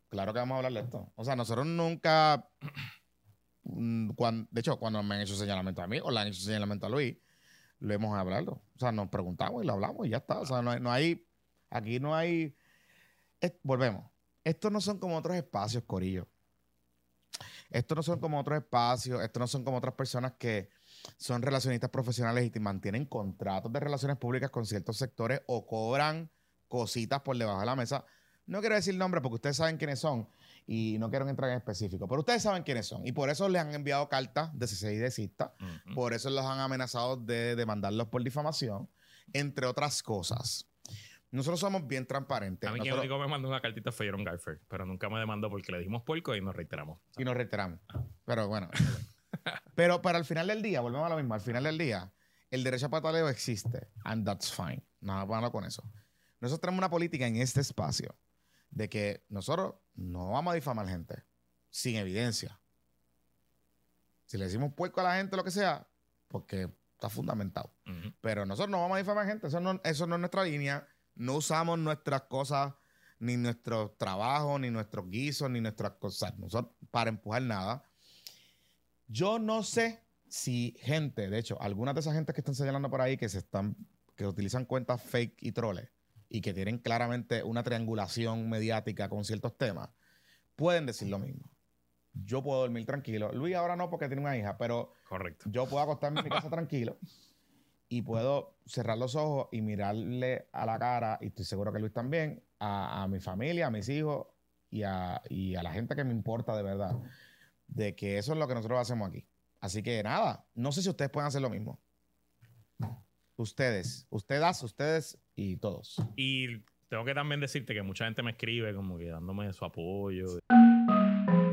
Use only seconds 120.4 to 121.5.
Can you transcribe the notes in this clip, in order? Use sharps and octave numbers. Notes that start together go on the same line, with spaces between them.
A#3
G3
F3